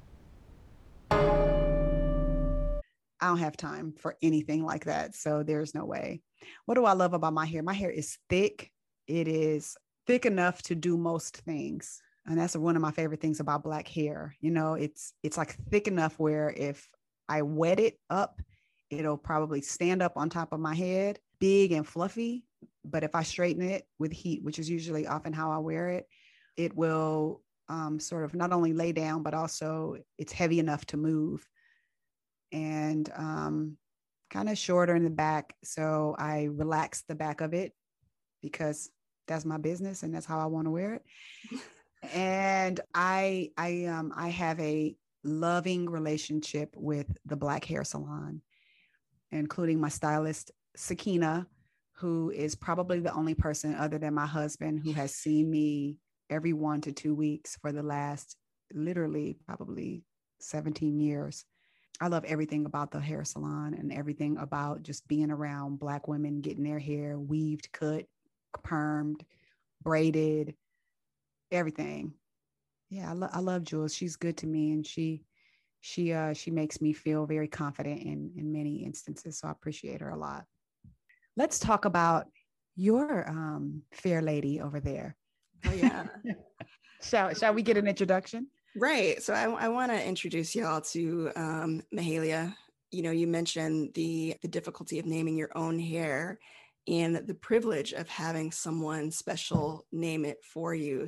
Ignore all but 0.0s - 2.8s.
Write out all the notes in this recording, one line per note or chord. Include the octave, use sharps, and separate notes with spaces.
D1 F2 D3 D#3 G#3 D5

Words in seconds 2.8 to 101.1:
I don't have time for anything like that. So there's no way. What do I love about my hair? My hair is thick. It is thick enough to do most things. And that's one of my favorite things about black hair. You know, it's it's like thick enough where if I wet it up, it'll probably stand up on top of my head, big and fluffy. But if I straighten it with heat, which is usually often how I wear it, it will um, sort of not only lay down, but also it's heavy enough to move and um, kind of shorter in the back. So I relax the back of it because that's my business and that's how I want to wear it. and I, I, um, I have a loving relationship with the Black Hair Salon, including my stylist, Sakina, who is probably the only person other than my husband who has seen me every one to two weeks for the last literally probably 17 years. I love everything about the hair salon and everything about just being around Black women getting their hair weaved, cut, permed, braided, everything. Yeah, I, lo- I love Jewels. She's good to me, and she she uh she makes me feel very confident in in many instances. So I appreciate her a lot. Let's talk about your um fair lady over there. Oh yeah. shall shall we get an introduction? Right. So I, I want to introduce y'all to um, Mahalia. You know, you mentioned the the difficulty of naming your own hair and the privilege of having someone special name it for you.